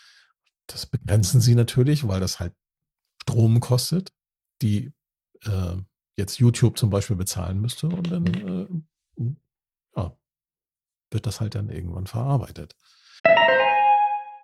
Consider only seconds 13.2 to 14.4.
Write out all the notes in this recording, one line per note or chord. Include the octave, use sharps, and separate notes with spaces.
E5
A#5
C5
G#5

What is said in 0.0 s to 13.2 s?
Das begrenzen sie natürlich, weil das halt Strom kostet, die äh, jetzt YouTube zum Beispiel bezahlen müsste und dann äh, ja, wird das halt dann irgendwann verarbeitet.